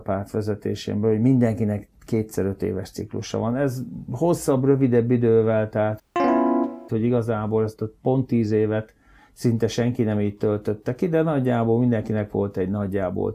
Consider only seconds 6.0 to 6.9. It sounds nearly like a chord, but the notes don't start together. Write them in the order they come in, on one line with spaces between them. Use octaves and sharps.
F4 C#4 B3 E4